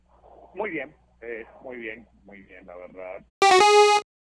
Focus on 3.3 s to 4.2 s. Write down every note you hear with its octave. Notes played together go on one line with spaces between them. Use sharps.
G4
F#4
G#4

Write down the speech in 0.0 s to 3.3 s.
Muy bien, eh, muy bien, muy bien, la verdad.